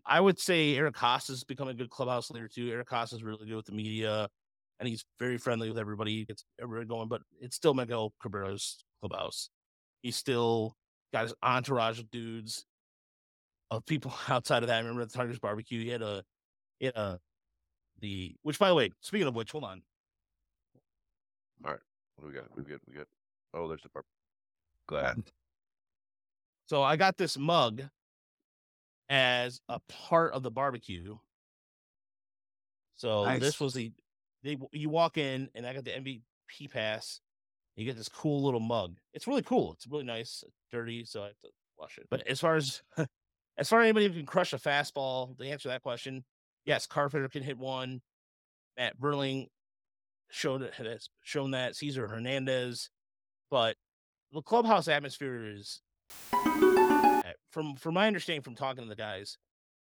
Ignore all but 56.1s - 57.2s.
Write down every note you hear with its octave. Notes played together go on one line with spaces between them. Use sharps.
B5
D#4
F#4
A5
D4
G#5